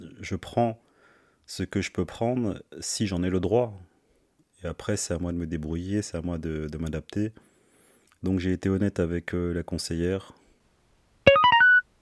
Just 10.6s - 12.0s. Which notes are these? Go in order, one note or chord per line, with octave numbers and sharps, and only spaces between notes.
C#5
D#6
B5
A#5
F#6